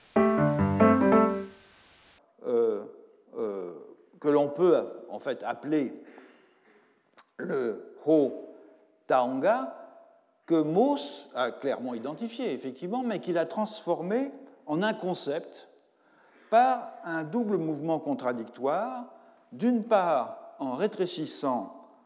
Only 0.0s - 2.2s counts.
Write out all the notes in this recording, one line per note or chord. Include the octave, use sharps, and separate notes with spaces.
A3 G4
D3
G2
A3 C4 A4
G3
A3 A4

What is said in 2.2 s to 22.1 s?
euh, euh, que l'on peut en fait appeler le Ho Taonga, que Mauss a clairement identifié, effectivement, mais qu'il a transformé en un concept par un double mouvement contradictoire, d'une part en rétrécissant